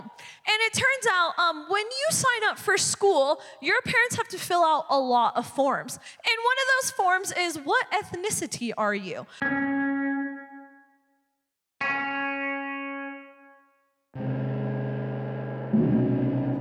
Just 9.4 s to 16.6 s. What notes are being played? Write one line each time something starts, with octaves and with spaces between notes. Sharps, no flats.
C#4
C#4
C3 G#3
B1 C3 G3 C#4